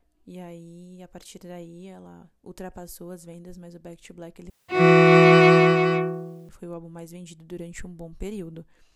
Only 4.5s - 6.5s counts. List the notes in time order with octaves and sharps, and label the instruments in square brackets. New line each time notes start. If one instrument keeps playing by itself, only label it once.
[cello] E3 F#4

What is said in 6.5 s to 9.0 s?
foi o álbum mais vendido durante um bom período.